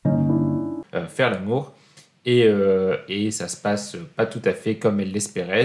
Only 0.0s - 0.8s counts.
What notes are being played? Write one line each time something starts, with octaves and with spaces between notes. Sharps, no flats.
G2 D3 G3 A#3 C#4 D#4
D4 E4